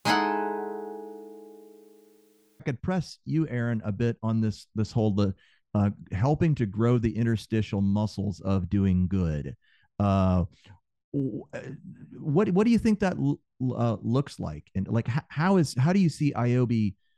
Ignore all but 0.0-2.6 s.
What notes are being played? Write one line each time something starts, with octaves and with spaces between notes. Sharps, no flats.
G#3 D#4 E4 G#4 A4 F#5